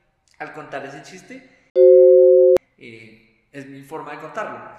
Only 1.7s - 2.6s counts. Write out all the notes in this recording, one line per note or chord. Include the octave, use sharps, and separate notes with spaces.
F#4 C5